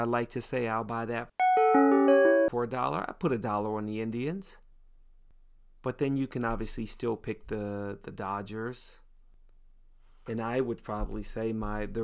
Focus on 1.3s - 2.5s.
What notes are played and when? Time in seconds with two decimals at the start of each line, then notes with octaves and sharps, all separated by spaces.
1.40 F#5
1.57 A4
1.75 C#4
1.92 G4
2.08 C#5
2.25 E4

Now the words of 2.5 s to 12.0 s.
for a dollar. I put a dollar on the Indians. But then you can obviously still pick the the Dodgers. And I would probably say my the